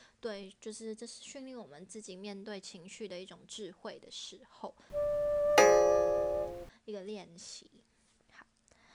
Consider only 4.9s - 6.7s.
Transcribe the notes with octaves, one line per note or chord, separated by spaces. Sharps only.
D5
F3 G#4